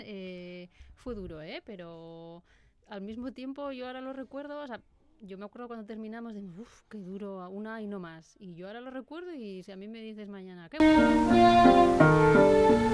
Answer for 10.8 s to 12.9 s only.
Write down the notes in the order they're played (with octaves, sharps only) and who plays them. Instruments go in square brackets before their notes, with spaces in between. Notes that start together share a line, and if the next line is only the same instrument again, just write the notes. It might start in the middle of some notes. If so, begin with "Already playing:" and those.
Already playing: [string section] D#4
[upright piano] A#3 D4
[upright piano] A#2 [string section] F4
[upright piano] G3 C4 G4
[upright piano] D#3 [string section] A4
[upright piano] G3 D4
A#2